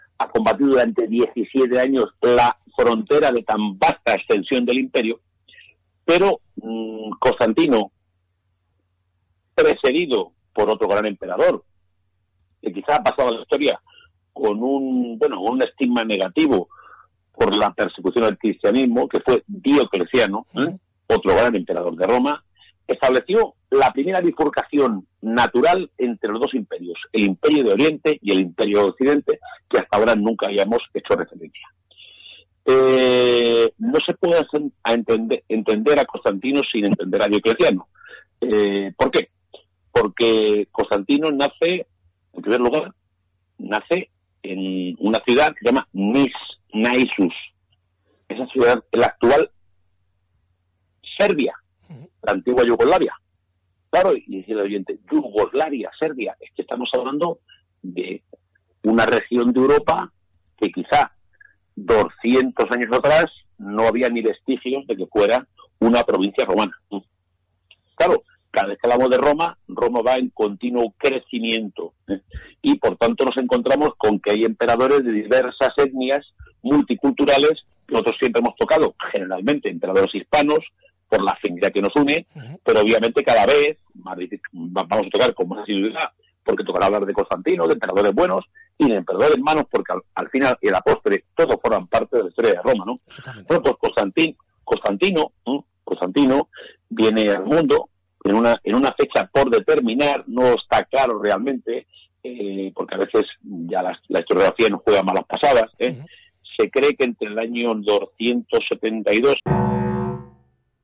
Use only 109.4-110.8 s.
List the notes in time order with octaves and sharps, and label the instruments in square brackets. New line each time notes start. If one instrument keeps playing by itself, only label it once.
[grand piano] C#2 B2 F#3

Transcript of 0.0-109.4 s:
a combatir durante 17 años la frontera de tan vasta extensión del imperio, pero mm, Constantino, precedido por otro gran emperador, que quizá ha pasado a la historia con un, bueno, un estigma negativo por la persecución del cristianismo, que fue Diocleciano, ¿eh? otro gran emperador de Roma, estableció la primera bifurcación natural entre los dos imperios, el imperio de Oriente y el imperio de Occidente, que hasta ahora nunca habíamos hecho referencia. Eh, no se puede entender, entender a Constantino sin entender a Diocleciano. Eh, ¿Por qué? Porque Constantino nace, en primer lugar, nace en una ciudad que se llama Nis, Naisus. Esa ciudad es la actual Serbia, la antigua Yugoslavia. Claro, y dice el oyente, Yugoslavia, Serbia, es que estamos hablando de una región de Europa que quizá 200 años atrás no había ni vestigios de que fuera una provincia romana. Claro, cada vez que hablamos de Roma, Roma va en continuo crecimiento ¿eh? y por tanto nos encontramos con que hay emperadores de diversas etnias multiculturales que nosotros siempre hemos tocado, generalmente emperadores hispanos, por la afinidad que nos une, pero obviamente cada vez vamos a tocar con más asiduidad, porque tocará hablar de Constantino, de emperadores buenos y de emperadores malos, porque al, final y el apóstol todos forman parte de la historia de Roma, ¿no? Bueno, pues Constantino, Constantino, Constantino viene al mundo en una, en una fecha por determinar, no está claro realmente, eh, porque a veces ya la, historiografía nos juega malas pasadas, ¿eh? Se cree que entre el año 272